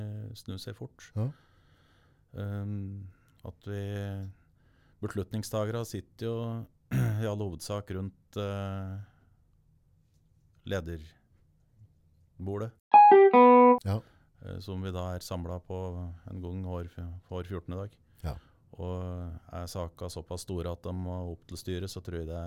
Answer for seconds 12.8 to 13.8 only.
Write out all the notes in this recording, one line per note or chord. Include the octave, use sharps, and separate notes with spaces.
G#5
G4
B3